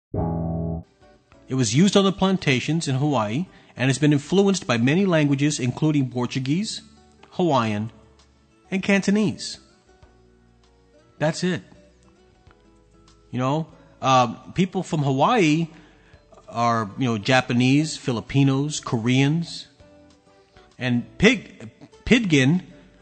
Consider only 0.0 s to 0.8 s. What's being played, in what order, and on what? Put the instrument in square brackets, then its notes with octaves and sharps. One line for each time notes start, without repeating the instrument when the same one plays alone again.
[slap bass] E2 G#2 B2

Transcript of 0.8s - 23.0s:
It was used on the plantations in Hawaii and has been influenced by many languages, including Portuguese, Hawaiian, and Cantonese. That's it. You know, uh, people from Hawaii are, you know, Japanese, Filipinos, Koreans, and Pig, Pidgin